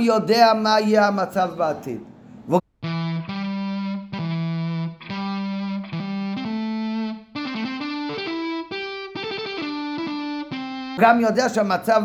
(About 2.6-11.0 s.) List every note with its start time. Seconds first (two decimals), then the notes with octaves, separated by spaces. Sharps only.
2.83 E3
3.29 G3
4.13 G3
4.19 E3
5.10 G3
5.93 E3
6.00 G3
6.37 C4
6.45 A3
7.36 D4
7.45 C4
7.55 A3
7.65 C4
7.81 D4
8.09 A4
8.18 G4
8.26 E4
8.72 G4
9.16 G4
9.24 A4
9.31 G4
9.38 A4
9.46 G4
9.58 E4
9.62 D4
9.98 E4
10.07 D4
10.52 C4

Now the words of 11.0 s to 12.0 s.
גם יודע שהמצב